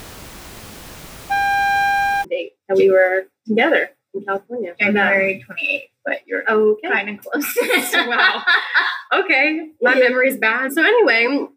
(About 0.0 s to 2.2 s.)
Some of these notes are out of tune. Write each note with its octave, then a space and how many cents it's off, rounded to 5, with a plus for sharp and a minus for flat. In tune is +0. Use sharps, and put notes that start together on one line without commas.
G5 +35